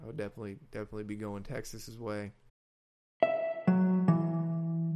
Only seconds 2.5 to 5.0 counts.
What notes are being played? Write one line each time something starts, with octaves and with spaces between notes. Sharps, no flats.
E5
F#3
E3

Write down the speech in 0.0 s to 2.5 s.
I would definitely, definitely be going Texas's way.